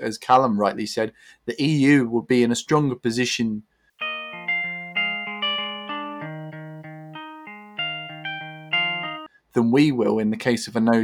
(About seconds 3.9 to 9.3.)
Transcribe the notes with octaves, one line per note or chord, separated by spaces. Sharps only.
A#3 D#5
F3
F5
F3
G#3 F5
G#3
D5
G#3
D4
D#3
D#3
D#3
D#4
G#3
D#3 F5
D#3
G5
D#3
F3 F5
D#4